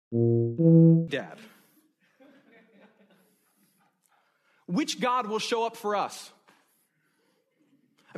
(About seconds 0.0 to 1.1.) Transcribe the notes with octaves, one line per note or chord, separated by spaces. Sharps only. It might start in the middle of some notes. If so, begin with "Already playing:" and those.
A#2
E3